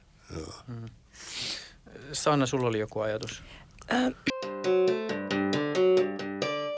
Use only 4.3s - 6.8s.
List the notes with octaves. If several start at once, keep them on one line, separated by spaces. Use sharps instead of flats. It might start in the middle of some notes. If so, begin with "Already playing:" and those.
Already playing: C5
G2
F#3
A3
G2
G2
D3
F#3
G2
G2
D3 D5